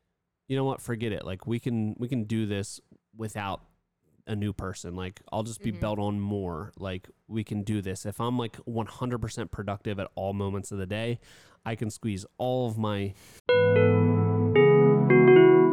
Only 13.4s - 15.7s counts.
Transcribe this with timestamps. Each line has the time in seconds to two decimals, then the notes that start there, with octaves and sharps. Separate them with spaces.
13.49 G#2 E3 B3 B4
13.76 A4
14.56 C#3 E3 G#3 B3 G#4
15.10 F#4
15.27 F#4
15.36 E4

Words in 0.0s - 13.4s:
you know what? Forget it. Like we can we can do this without a new person. Like I'll just be mm-hmm. belt on more. Like we can do this. If I'm like 100% productive at all moments of the day I can squeeze all of my